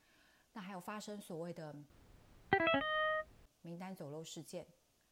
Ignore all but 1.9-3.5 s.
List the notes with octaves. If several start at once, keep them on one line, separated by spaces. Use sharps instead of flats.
G4
E4
E5
C#4
D#5